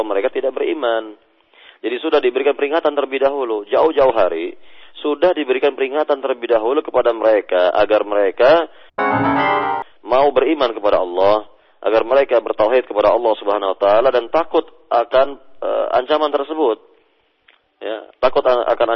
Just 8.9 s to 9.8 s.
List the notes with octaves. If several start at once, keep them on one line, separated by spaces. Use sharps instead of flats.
G#3 C4 C#4 E4 C#5 F#5
A#1 C#3 D#4 G#4 A4
C#3 E4 A4 A#4
D4 G4 G#4 F5 B5 C6
A#4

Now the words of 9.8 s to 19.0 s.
mau beriman kepada Allah, agar mereka bertauhid kepada Allah Subhanahu wa taala dan takut akan uh, ancaman tersebut. Ya, takut akan